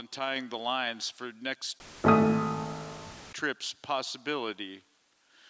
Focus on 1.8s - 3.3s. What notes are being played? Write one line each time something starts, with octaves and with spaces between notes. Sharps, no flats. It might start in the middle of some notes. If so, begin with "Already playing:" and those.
G#1 A3 D#6